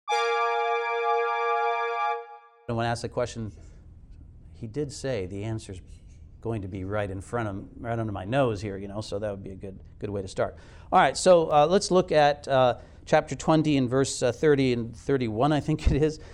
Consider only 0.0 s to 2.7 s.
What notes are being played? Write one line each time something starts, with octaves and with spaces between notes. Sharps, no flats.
A#4 F5 G#5 D6